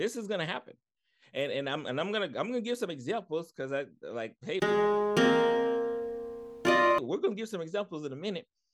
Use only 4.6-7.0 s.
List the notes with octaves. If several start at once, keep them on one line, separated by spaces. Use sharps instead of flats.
G#3
A#3 C4
F4 D5 D#5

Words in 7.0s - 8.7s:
we're gonna give some examples in a minute.